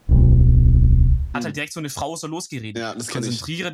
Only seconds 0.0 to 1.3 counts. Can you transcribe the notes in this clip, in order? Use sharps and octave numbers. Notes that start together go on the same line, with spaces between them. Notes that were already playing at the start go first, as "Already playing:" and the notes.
D1 B1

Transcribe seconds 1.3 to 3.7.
hat halt direkt so eine Frau so losgeredet. Ja, das Konzentriere ich.